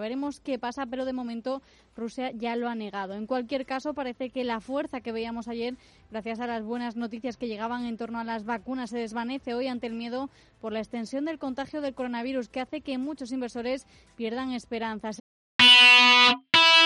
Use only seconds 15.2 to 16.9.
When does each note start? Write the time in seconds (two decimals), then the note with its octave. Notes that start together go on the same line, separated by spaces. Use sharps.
15.60 B3
16.55 E4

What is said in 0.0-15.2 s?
Veremos qué pasa, pero de momento Rusia ya lo ha negado. En cualquier caso, parece que la fuerza que veíamos ayer, gracias a las buenas noticias que llegaban en torno a las vacunas, se desvanece hoy ante el miedo por la extensión del contagio del coronavirus, que hace que muchos inversores pierdan esperanzas.